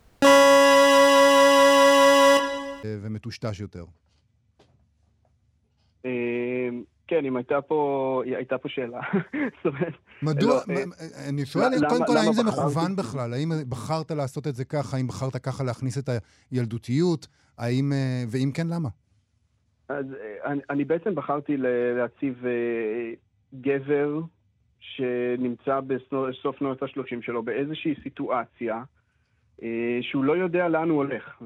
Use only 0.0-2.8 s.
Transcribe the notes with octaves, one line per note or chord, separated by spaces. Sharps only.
C#4 C#5 B5